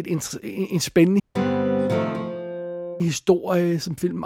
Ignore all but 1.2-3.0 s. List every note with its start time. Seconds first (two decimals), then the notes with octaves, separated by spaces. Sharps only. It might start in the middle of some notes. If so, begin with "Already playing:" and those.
1.35 G2 D3 G3 B3 C4
1.90 C3 D#3 F3 G#3 A3
2.15 F3